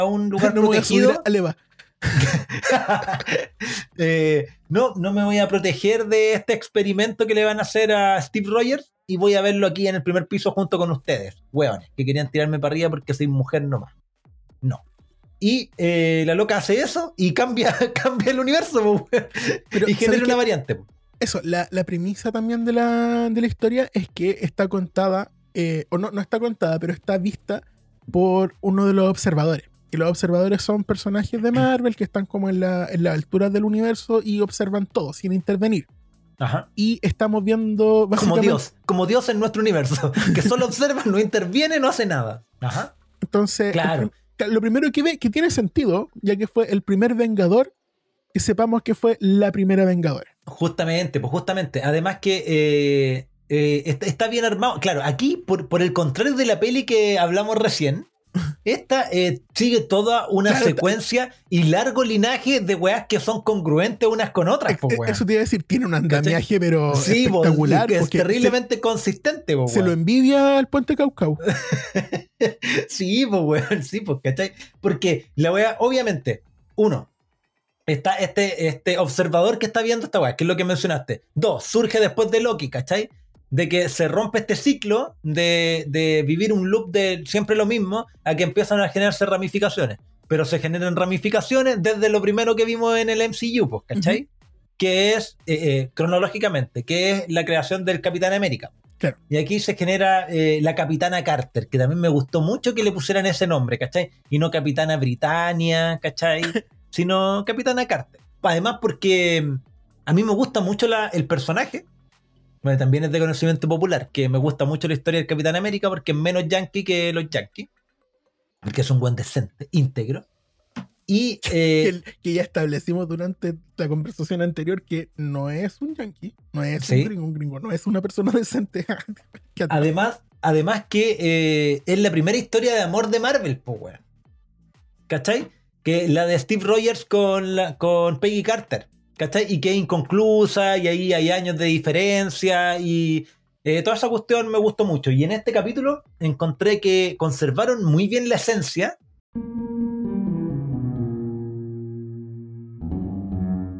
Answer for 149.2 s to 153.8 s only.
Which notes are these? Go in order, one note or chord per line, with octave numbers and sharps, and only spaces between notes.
A#3
A#3
A#3
G3
E3
C#3
B2
A#2
E2
F#2
G2
F#2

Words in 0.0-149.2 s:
un lugar no me voy a subir protegido. a Leva. Eh, no, no me voy a proteger de este experimento que le van a hacer a Steve Rogers y voy a verlo aquí en el primer piso junto con ustedes, hueones, que querían tirarme para arriba porque soy mujer nomás. No. Y eh, la loca hace eso y cambia, cambia el universo. Pero, y ¿sabes genera qué? una variante. Eso, la, la premisa también de la, de la historia es que está contada, eh, o no, no está contada, pero está vista por uno de los observadores. Y los observadores son personajes de Marvel que están como en la, en la altura del universo y observan todo sin intervenir. Ajá. Y estamos viendo Como. Dios, como Dios en nuestro universo, que solo observa, no interviene, no hace nada. Ajá. Entonces, Claro. lo primero que ve, que tiene sentido, ya que fue el primer Vengador, que sepamos que fue la primera Vengadora. Justamente, pues justamente. Además que eh, eh, está, está bien armado. Claro, aquí, por, por el contrario de la peli que hablamos recién, esta eh, sigue toda una Claro, secuencia y largo linaje de weas que son congruentes unas con otras, pues. Eso te iba a decir, tiene un andamiaje, pero Sí, pues, espectacular. que es terriblemente consistente, pues, se, lo envidia al puente Caucau. Sí, pues, weón, sí, pues, ¿cachai? Porque la wea, obviamente, uno, está este, este observador que está viendo esta wea, que es lo que mencionaste. Dos, surge después de Loki, ¿cachai? De que se rompe este ciclo de, de vivir un loop de siempre lo mismo a que empiezan a generarse ramificaciones. Pero se generan ramificaciones desde lo primero que vimos en el MCU, pues, ¿cachai? Que es, eh, eh, cronológicamente, que es la creación del Capitán América. Claro. Y aquí se genera eh, la Capitana Carter, que también me gustó mucho que le pusieran ese nombre, ¿cachai? Y no Capitana Britannia, ¿cachai? Sino Capitana Carter. Además porque mm, a mí me gusta mucho la- el personaje. Bueno, también es de conocimiento popular, que me gusta mucho la historia del Capitán América porque es menos yankee que los yankees. Que es un buen decente, íntegro. Y que, eh, el- que ya establecimos durante la conversación anterior que no es un yankee, no es Sí. un gringo, un gringo, no es una persona decente. Además, además que eh, es la primera historia de amor de Marvel, pues, weón. ¿Cachai? Que la de Steve Rogers con, con Peggy Carter. ¿Cachai? Y que es inconclusa, y ahí hay años de diferencia, y eh, toda esa cuestión me gustó mucho. Y en este capítulo encontré que conservaron muy bien la esencia